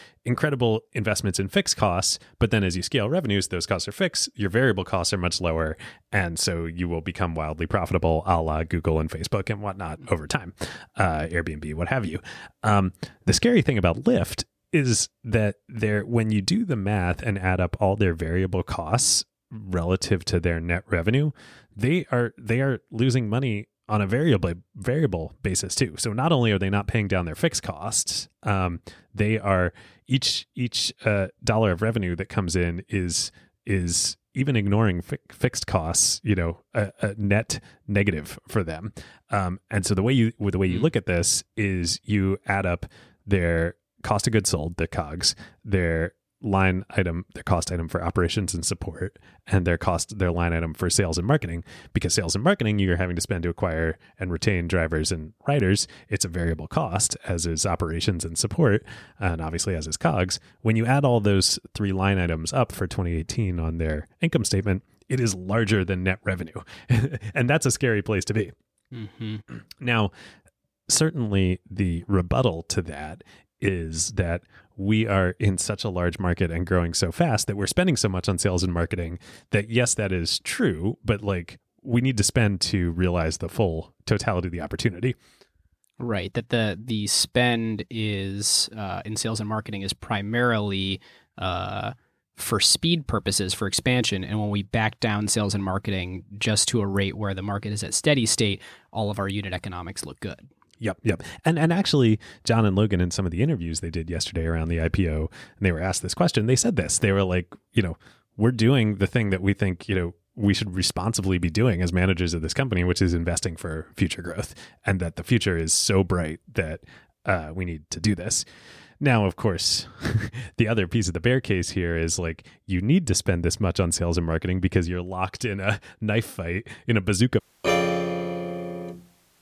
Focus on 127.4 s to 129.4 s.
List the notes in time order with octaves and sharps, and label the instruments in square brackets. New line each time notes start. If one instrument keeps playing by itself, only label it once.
[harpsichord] F2 C#3 C4 D5 F5